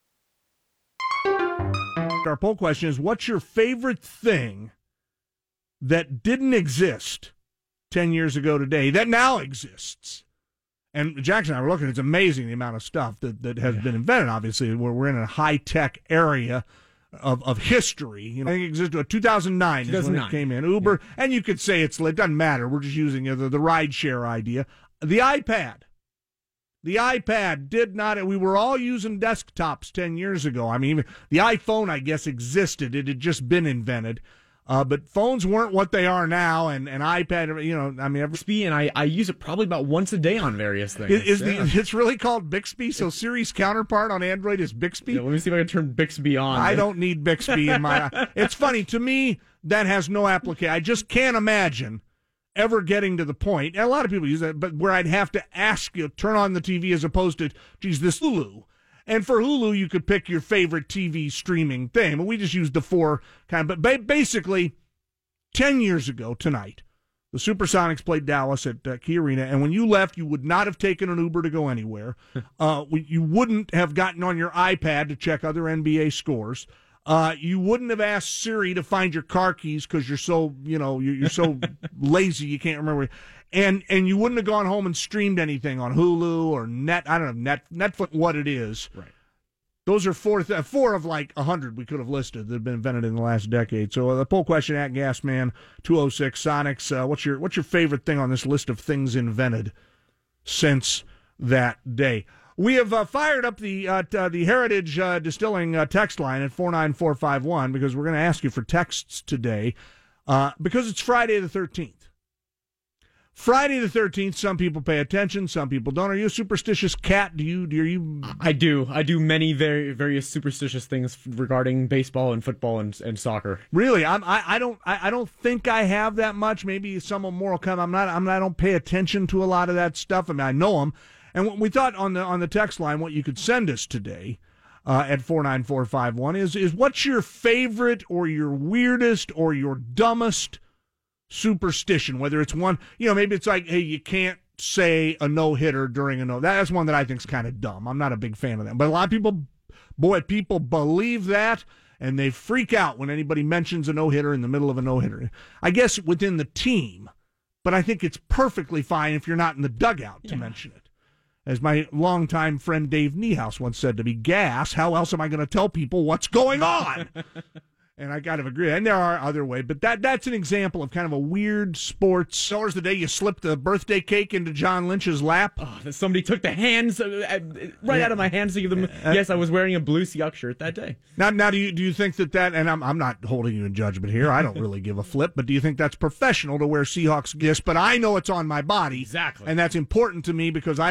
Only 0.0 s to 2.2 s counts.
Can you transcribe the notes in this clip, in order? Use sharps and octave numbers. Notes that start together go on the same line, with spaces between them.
C6
C#6
G4
F4
G2
D#6
E3
C6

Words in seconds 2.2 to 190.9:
Our poll question is what's your favorite thing that didn't exist 10 years ago today that now exists? And Jackson and I were looking, it's amazing the amount of stuff that, that has yeah. been invented. Obviously, we're, we're in a high tech area of, of history. You know, I think it existed 2009, 2009. is when it came in. Uber, yeah. and you could say it's, it doesn't matter. We're just using the, the ride share idea. The iPad the iPad did not, we were all using desktops 10 years ago. I mean, the iPhone, I guess, existed. It had just been invented. Uh, but phones weren't what they are now, and, and iPad, you know, I mean, Bixby, and I, I use it probably about once a day on various things. Is, yeah. the, it's really called Bixby, so Siri's counterpart on Android is Bixby? Yeah, let me see if I can turn Bixby on. I don't need Bixby in my. it's funny to me that has no application. I just can't imagine ever getting to the point, a lot of people use that, but where I'd have to ask you, turn on the TV as opposed to, geez, this Hulu. And for Hulu, you could pick your favorite TV streaming thing. But we just used the four kind of, but basically, 10 years ago tonight, the Supersonics played Dallas at uh, Key Arena, and when you left, you would not have taken an Uber to go anywhere. Uh, you wouldn't have gotten on your iPad to check other NBA scores. Uh, you wouldn't have asked Siri to find your car keys because you're so, you know, you're, you're so lazy you can't remember. And and you wouldn't have gone home and streamed anything on Hulu or Net. I don't know Net Netflix. What it is, right? Those are four th- four of like a hundred we could have listed that have been invented in the last decade. So uh, the poll question at Gasman two oh six Sonics. Uh, what's your what's your favorite thing on this list of things invented since that day? We have uh, fired up the uh, t- uh, the Heritage uh, Distilling uh, text line at four nine four five one because we're going to ask you for texts today uh, because it's Friday the thirteenth. Friday the thirteenth. Some people pay attention, some people don't. Are you a superstitious cat? Do you? Do you? I do. I do many very various superstitious things regarding baseball and football and, and soccer. Really, I'm, I I don't I, I don't think I have that much. Maybe some of moral come. I'm not. I'm not, I don't pay attention to a lot of that stuff. I mean, I know them. And what we thought on the on the text line, what you could send us today uh, at four nine four five one is is what's your favorite or your weirdest or your dumbest superstition? Whether it's one, you know, maybe it's like, hey, you can't say a no hitter during a no. That's one that I think is kind of dumb. I'm not a big fan of that, but a lot of people, boy, people believe that and they freak out when anybody mentions a no hitter in the middle of a no hitter. I guess within the team, but I think it's perfectly fine if you're not in the dugout yeah. to mention it. As my longtime friend Dave Niehaus once said to me, gas, how else am I going to tell people what's going on? And I kind of agree. And there are other ways, but that that's an example of kind of a weird sports. So was the day you slipped the birthday cake into John Lynch's lap. Oh, somebody took the hands uh, uh, right out of my hands to give them. yes, I was wearing a blue Seahawks shirt that day. Now, now, do you do you think that that? And I'm I'm not holding you in judgment here. I don't really give a flip. But do you think that's professional to wear Seahawks gifts? But I know it's on my body exactly, and that's important to me because I